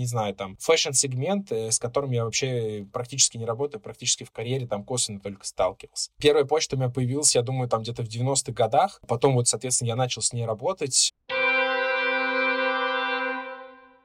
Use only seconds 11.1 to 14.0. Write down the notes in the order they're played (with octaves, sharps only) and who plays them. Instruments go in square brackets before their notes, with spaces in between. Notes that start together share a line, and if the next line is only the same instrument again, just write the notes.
[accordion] C4 B4 C5 [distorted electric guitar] G4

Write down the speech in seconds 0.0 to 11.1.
не знаю, там, fashion-сегмент, э, с которым я вообще практически не работаю, практически в карьере там косвенно только сталкивался. Первая почта у меня появилась, я думаю, там где-то в 90-х годах. Потом вот, соответственно, я начал с ней работать.